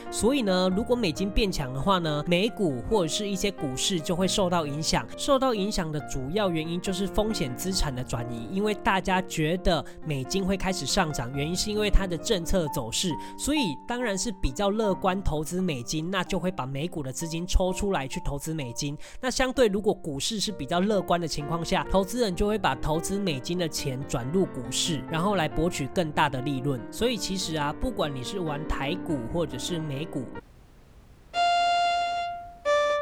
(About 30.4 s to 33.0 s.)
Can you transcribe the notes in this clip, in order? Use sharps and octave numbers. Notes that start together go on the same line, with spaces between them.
F5
D5